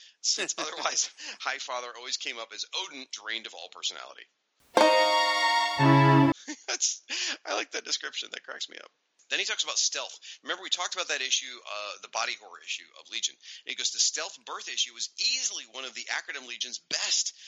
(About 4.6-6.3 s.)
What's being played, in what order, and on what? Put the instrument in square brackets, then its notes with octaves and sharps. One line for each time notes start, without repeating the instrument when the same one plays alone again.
[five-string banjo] D#4 C5 [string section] F5 A#5 C#6
[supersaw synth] C#3 A5 [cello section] C#4 E4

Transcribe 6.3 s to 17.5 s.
That's I like that description. That cracks me up. Then he talks about stealth. Remember, we talked about that issue, uh, the body horror issue of Legion. And he goes, the stealth birth issue was easily one of the acronym Legion's best.